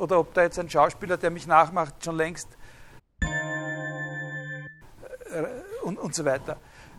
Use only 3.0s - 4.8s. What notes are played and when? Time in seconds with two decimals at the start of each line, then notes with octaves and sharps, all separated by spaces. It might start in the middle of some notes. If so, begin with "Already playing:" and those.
3.22 D3 D#3 D#4 F4 A4 C5 G5 A6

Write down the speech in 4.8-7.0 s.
äh, und, und so weiter.